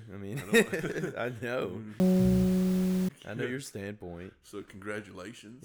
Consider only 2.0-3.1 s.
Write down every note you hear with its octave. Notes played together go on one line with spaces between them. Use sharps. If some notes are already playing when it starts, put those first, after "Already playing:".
Already playing: F#3
C#2 B2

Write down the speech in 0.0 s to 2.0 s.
I mean, don't- I know.